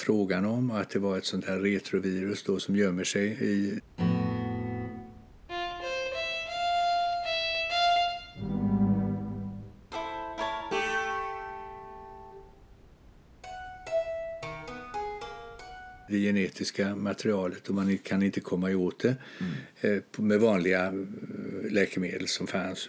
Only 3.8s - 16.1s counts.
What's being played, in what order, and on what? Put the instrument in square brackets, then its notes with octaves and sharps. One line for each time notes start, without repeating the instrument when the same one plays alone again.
[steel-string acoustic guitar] F2 A2 B3 F#4
[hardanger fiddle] F4
C5
E5
F5
E5
F5
[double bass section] G#1 G3 B3
[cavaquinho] E4 G#4 A4 C5
E4 A#4 C#5 A5
[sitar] A3 G4
[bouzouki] F#5
E5
D#3
B3
G#4
A#3
F#5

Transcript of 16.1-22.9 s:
det genetiska materialet och man kan inte komma åt det mm. Eh, med vanliga eh, läkemedel som fanns.